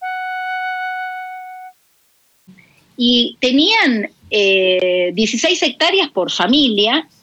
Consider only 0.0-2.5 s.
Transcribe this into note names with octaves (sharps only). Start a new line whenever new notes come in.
F#5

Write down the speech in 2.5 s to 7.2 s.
Y tenían 16 eh, hectáreas por familia